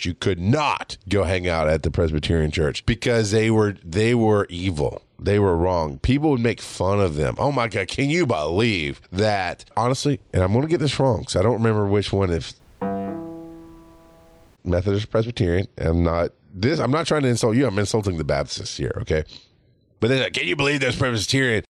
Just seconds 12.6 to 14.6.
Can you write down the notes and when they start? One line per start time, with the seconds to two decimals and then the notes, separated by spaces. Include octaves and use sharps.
12.81 G2
13.08 E3